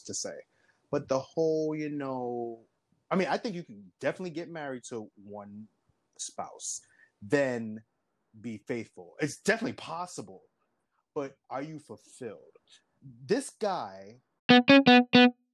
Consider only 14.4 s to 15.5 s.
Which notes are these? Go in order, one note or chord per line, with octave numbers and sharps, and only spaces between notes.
B3
C#4
B3
B3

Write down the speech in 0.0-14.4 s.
to say, but the whole, you know, I mean, I think you can definitely get married to one spouse, then be faithful. It's definitely possible, but are you fulfilled? This guy,